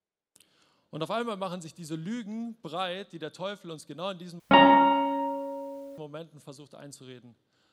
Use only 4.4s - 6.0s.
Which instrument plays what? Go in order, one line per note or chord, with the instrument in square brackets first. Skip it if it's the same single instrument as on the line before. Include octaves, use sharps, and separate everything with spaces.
[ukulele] C#4 A#5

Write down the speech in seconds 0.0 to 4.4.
Und auf einmal machen sich diese Lügen breit, die der Teufel uns genau in diesen